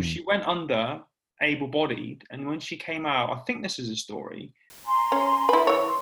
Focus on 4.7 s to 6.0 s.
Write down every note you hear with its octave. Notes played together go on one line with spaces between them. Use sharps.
G#5 A#5 C6
C#4
E4 B4
E3 C#5
C6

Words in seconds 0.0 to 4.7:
she went under, able-bodied, and when she came out, I think this is a story.